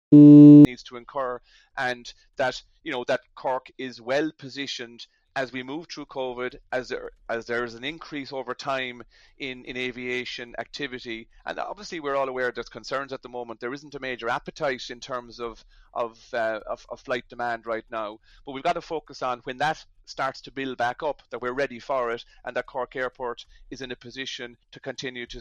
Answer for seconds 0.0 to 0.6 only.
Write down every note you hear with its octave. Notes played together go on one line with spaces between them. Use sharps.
D3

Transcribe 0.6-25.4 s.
needs to incur, and that you know that Cork is well positioned as we move through COVID, as there as there is an increase over time in, in aviation activity, and obviously we're all aware there's concerns at the moment. There isn't a major appetite in terms of of, uh, of, of flight demand right now, but we've got to focus on when that starts to build back up that we're ready for it, and that Cork Airport is in a position to continue to